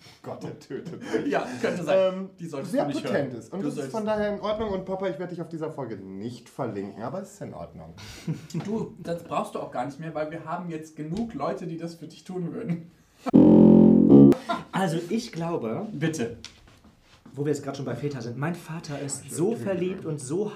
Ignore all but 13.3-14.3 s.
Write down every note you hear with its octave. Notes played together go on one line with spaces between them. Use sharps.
F1
C#2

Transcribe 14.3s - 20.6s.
Also ich glaube, Bitte. Wo wir jetzt gerade schon bei Väter sind, mein Vater ist so verliebt und so